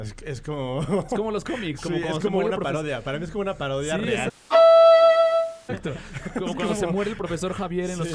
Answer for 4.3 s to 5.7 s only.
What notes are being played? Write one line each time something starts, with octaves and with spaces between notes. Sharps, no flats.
E5